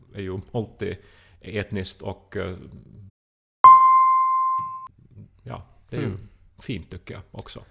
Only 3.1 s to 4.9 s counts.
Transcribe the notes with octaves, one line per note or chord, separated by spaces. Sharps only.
C6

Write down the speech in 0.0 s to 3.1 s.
är ju multietniskt och eh,